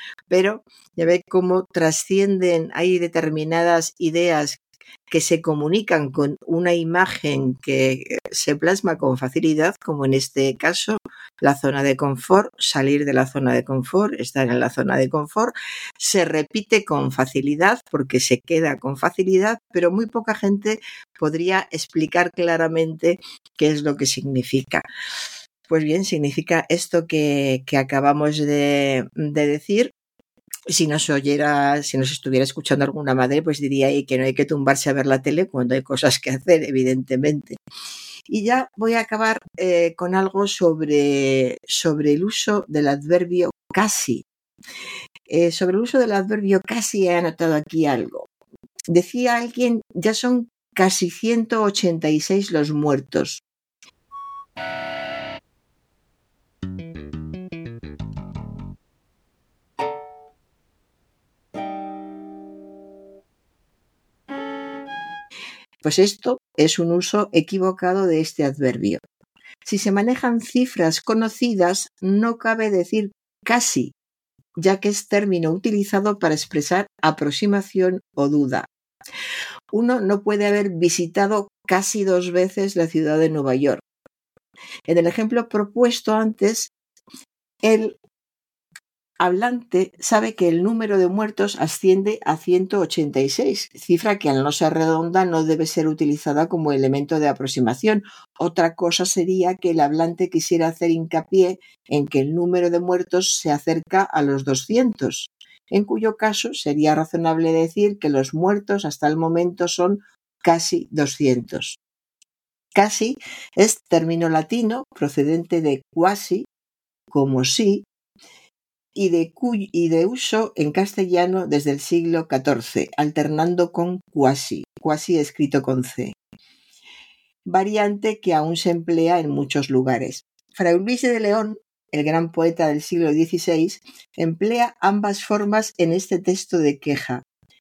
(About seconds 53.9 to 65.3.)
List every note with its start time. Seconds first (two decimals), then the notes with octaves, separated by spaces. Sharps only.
54.12 C#6
54.57 C#4 D#4 E5 F#5
56.62 F#2
56.79 E3
56.95 D2
57.13 D#2
57.34 F#3
57.52 E3
57.65 A#2
57.83 D2
57.99 G#1
58.16 F#1
58.35 D1
58.59 F#1
59.79 A4 D5 F#5 A#5
61.54 G3 D#4 E5 G5
64.29 C#4 A4
64.88 G#5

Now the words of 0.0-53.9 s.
Pero ya ve cómo trascienden, hay determinadas ideas que se comunican con una imagen que se plasma con facilidad, como en este caso la zona de confort, salir de la zona de confort, estar en la zona de confort, se repite con facilidad porque se queda con facilidad, pero muy poca gente podría explicar claramente qué es lo que significa. Pues bien, significa esto que, que acabamos de, de decir, si nos oyera, si nos estuviera escuchando alguna madre, pues diría que no hay que tumbarse a ver la tele cuando hay cosas que hacer, evidentemente. Y ya voy a acabar eh, con algo sobre, sobre el uso del adverbio casi. Eh, sobre el uso del adverbio casi he anotado aquí algo. Decía alguien, ya son casi 186 los muertos.